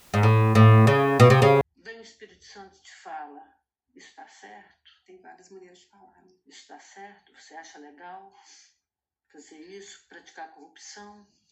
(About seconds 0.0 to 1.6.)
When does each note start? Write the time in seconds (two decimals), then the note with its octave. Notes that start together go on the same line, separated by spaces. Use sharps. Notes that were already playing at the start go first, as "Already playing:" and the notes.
0.14 G#2
0.23 A2
0.55 A2
0.87 C#3
1.20 B2
1.30 C3
1.42 C#3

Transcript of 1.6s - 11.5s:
vem o Espírito Santo e te fala: Isso está certo? Tem várias maneiras de falar. Né? Isso está certo? Você acha legal fazer isso, praticar corrupção?